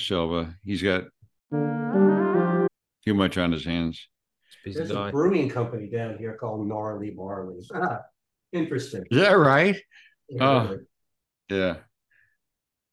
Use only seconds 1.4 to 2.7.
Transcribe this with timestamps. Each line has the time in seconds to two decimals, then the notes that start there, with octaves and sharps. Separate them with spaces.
1.52 D3 A#3
1.94 G3 D4
2.08 D#4
2.22 F4
2.35 F3 G4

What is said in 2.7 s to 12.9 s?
too much on his hands. There's a brewing company down here called Gnarly Barley. Ah, interesting. Is that right? Yeah. Oh. Yeah.